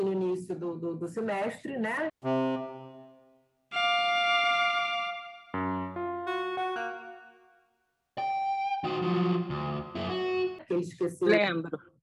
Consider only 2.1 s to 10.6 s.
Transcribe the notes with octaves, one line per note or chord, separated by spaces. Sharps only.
C3
F5 D6
F#2
F4
F#4
F#4 F#5
A#3 F#6
G5
D#3 F#4
F3 F#3
D2
F#2 E4
F#4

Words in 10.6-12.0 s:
Que ele esqueceu. Lembro.